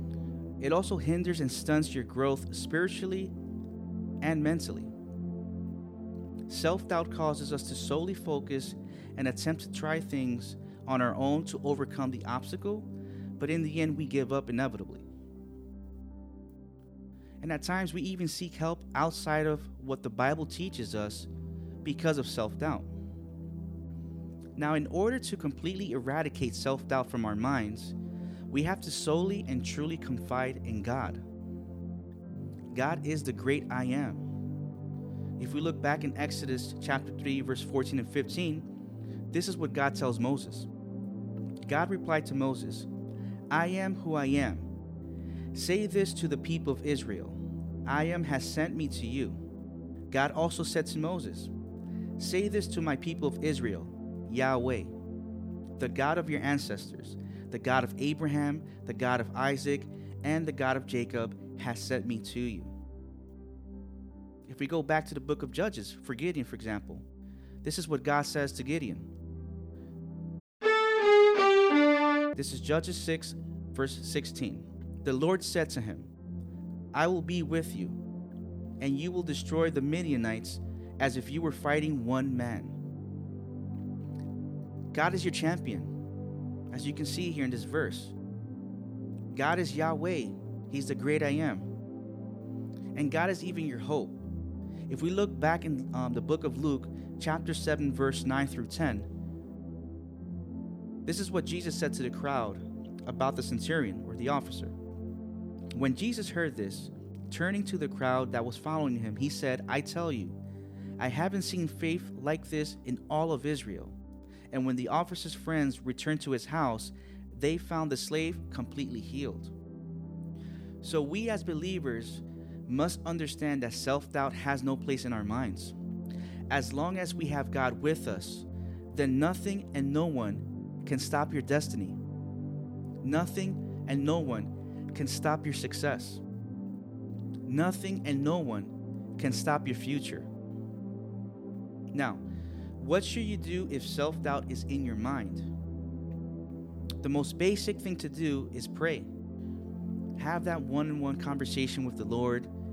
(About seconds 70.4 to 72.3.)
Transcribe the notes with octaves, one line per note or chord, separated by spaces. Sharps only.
A4
G#4
G4
D4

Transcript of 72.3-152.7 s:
This is Judges 6, verse 16. The Lord said to him, I will be with you, and you will destroy the Midianites as if you were fighting one man. God is your champion, as you can see here in this verse. God is Yahweh, He's the great I am. And God is even your hope. If we look back in um, the book of Luke, chapter 7, verse 9 through 10, this is what Jesus said to the crowd about the centurion or the officer. When Jesus heard this, turning to the crowd that was following him, he said, I tell you, I haven't seen faith like this in all of Israel. And when the officer's friends returned to his house, they found the slave completely healed. So we as believers must understand that self doubt has no place in our minds. As long as we have God with us, then nothing and no one can stop your destiny. Nothing and no one can stop your success. Nothing and no one can stop your future. Now, what should you do if self doubt is in your mind? The most basic thing to do is pray. Have that one on one conversation with the Lord